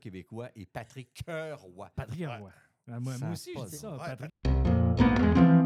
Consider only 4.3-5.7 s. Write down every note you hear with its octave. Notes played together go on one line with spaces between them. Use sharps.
C2
F2 A#2
A#1 G#2 A#3 B3
E2 G#3
E3 F3 C4